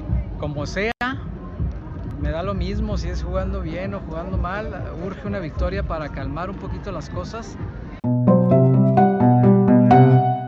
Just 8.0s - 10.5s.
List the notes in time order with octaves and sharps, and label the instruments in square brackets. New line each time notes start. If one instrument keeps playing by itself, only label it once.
[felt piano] B2
F#3 C5
C3 E5
G3
G3 F#5
B2
G3
B2
C3 F#5